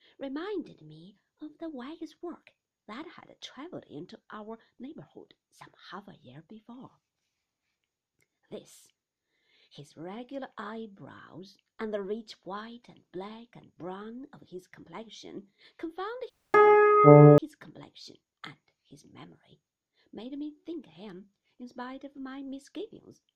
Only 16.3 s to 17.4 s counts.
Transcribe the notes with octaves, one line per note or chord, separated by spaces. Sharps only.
G#4
D3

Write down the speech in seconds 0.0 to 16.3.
reminded me of the wax work that had travelled into our neighborhood some half a year before. This, his regular eyebrows, and the rich white and black and brown of his complexion, confounded